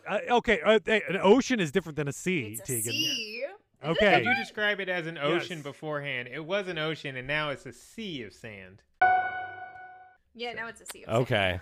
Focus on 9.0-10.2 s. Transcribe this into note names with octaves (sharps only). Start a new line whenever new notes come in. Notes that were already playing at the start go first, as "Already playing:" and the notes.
F#5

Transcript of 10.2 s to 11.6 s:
Yeah, now it's a sea. Of Okay.